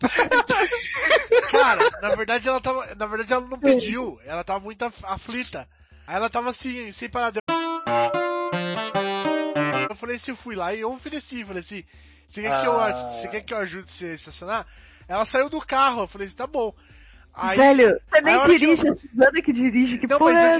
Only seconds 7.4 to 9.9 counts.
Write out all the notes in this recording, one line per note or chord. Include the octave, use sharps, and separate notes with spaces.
E4
A#2
F4
F3
A3
G3
D#4
D3
C3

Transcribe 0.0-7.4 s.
Cara, na verdade ela tava. Na verdade ela não pediu, ela tava muito af- aflita. Aí ela tava assim, sem parada.